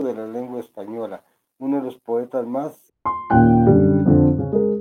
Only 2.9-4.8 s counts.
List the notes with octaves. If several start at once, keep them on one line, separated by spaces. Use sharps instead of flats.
C6
D#2 A#2 C#4 G5 F#6
F#2 D3 G3
F2 D3 C4
C#3 C#4
G#3 A#4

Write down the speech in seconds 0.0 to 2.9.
de la lengua española, uno de los poetas más